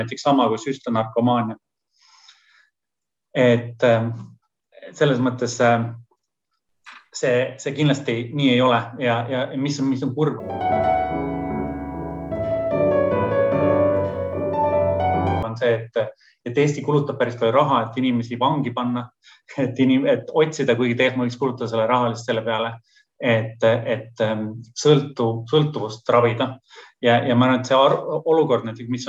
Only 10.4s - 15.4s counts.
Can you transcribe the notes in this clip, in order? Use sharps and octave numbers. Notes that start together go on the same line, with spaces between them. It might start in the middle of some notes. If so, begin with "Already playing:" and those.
Already playing: A1 G2 F#3 A3 C#5 E5
G5
F#5
D2 E5
F#5
C#3 E3
D2
C#3 E3
A1 E5
E5
G2 D3 F#3 D5
C#5
A1 B4
C#5
G2 D3 F#3 D5
C#5
D5
F#1 B4
C#5
F#2 E3 G3 D5
A5
D5
F#1 E5
F#5
F#2 E3 G3
G5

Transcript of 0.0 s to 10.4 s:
näiteks sama kui süst on narkomaania. et selles mõttes see, see kindlasti nii ei ole ja, ja mis on, mis on kurb,